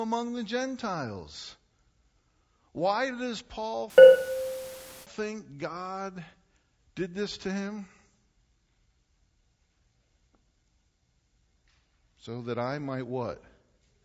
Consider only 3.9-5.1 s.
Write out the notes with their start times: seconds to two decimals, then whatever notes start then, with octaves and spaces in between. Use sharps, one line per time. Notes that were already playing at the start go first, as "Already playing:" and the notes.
3.98 C5